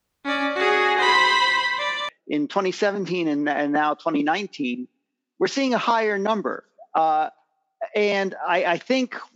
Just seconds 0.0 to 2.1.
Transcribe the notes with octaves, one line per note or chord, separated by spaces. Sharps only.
C#4 D5
F#4 G#4
C5 B5
D5